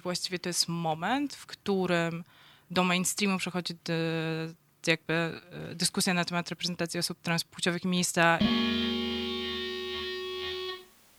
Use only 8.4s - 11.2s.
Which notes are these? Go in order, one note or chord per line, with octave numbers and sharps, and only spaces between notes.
G#3 A#3 F#4 E5